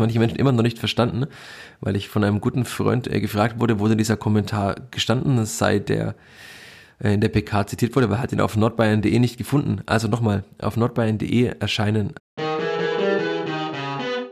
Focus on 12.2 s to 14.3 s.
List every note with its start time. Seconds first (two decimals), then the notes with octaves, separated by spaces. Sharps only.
12.38 D#3 A#4
12.59 E3 G#4
12.80 E3 A#4
12.99 G3 G#4
13.10 E4
13.19 E3 G4
13.46 D#3
13.73 C#3
14.00 B3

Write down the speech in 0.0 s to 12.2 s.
manche Menschen immer noch nicht verstanden, weil ich von einem guten Freund äh, gefragt wurde, wo denn dieser Kommentar gestanden sei, der in der PK zitiert wurde, aber hat ihn auf nordbayern.de nicht gefunden. Also nochmal, auf nordbayern.de erscheinen